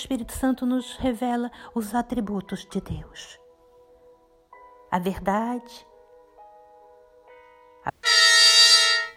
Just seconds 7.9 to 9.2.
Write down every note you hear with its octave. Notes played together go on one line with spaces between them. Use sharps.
A4 A#4 E5 A#5